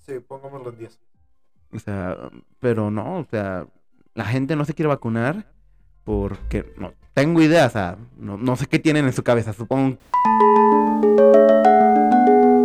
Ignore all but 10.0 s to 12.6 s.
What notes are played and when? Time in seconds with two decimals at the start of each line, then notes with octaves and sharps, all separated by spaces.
10.14 B5
10.25 A3 A5
10.40 G#4 B5
10.56 A3 A5
10.72 D4
10.87 A3
11.03 G#4
11.18 A3 C#5
11.34 D4 E5
11.49 A3 E5
11.65 G#4 F#5
11.80 A3
11.96 D4
12.11 B3 F#5
12.27 G#4
12.43 B3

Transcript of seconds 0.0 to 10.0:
Sí, pongámoslo en 10. O sea, pero no, o sea, la gente no se quiere vacunar porque no tengo idea, o sea, no, no sé qué tienen en su cabeza, supongo